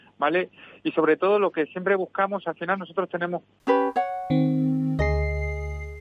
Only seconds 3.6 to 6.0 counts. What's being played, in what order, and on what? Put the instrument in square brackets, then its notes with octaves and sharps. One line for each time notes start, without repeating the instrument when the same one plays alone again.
[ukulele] C#4 G4 B4
C#5 F#5
[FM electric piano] D#3 C4
[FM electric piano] D2 G#4 C7 [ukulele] D#5